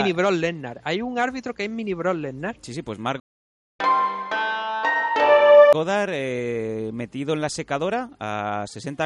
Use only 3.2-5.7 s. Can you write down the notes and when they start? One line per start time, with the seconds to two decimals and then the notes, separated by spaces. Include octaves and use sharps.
3.80 G3 C6
4.31 A3
4.85 A#5
5.16 B2 A4 D5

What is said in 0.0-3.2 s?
mini Brock Lesnar. Hay un árbitro que es mini Brock Lesnar. Sí, sí, pues Mark